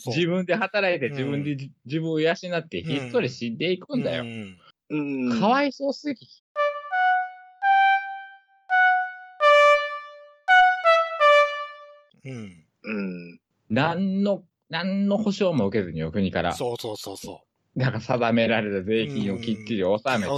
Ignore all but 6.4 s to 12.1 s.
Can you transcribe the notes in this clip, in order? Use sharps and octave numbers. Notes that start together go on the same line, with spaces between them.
D5
F#5
G5
F#5
D5
F#5
E5
D5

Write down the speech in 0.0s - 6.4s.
う。自分で働いてうん自分でじ自分を養ってひっそり死んでいくんだよ。うん。うん。かわいそうすぎ。